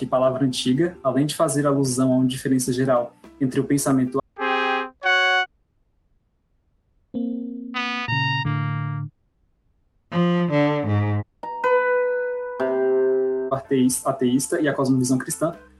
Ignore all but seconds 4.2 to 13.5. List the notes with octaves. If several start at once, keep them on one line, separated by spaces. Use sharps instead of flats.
C4 G4 G#4
F#4 C#5 F#5
A#3 C4
B3
A#2 C#3 A#5
A2 D3 A#3
F3
D3
G#2
A#5
B4
C3